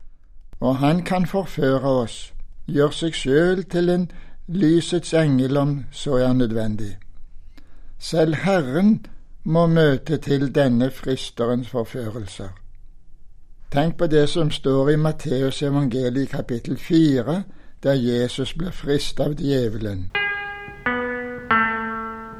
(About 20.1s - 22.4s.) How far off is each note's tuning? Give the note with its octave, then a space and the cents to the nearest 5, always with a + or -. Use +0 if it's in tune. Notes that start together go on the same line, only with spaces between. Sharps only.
G#4 -40
B3 -10
A3 +25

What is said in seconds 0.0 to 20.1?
og han kan forføre oss, gjøre seg sjøl til en lysets engel om så er nødvendig. Selv Herren må møte til denne fristerens forførelser. Tenk på det som står i Matteus evangeliet kapittel fire, der Jesus ble frist av djevelen,